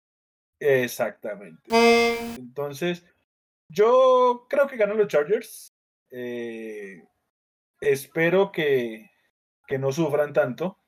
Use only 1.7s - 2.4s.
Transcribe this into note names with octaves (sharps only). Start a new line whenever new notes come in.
A#3